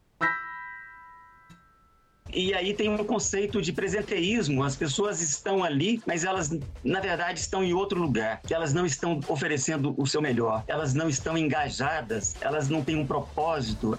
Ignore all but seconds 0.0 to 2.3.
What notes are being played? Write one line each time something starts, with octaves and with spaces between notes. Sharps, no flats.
B5 E6 G6 A#6 B6